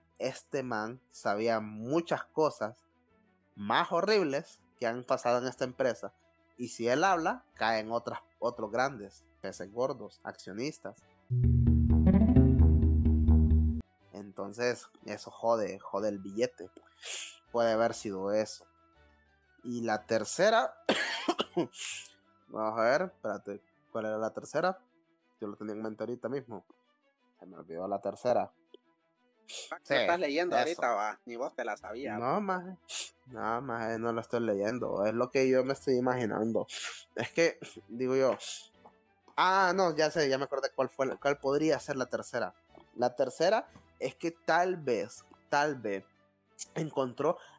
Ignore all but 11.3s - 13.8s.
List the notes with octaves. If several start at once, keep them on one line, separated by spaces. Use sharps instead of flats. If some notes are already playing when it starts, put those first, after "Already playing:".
Already playing: B2
D#2
D#2
D#2
F#3
D#2 G3
A3
B3
D#2 C3 C4
D#2
D#2
D#2
D#2
D#2